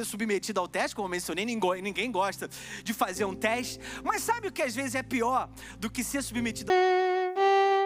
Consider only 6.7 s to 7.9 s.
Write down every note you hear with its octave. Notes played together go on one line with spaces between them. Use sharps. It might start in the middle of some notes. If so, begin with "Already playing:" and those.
Already playing: F#4
G4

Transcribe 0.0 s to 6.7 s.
submetido ao teste, como eu mencionei, ninguém gosta de fazer um teste. Mas sabe o que às vezes é pior do que ser submetido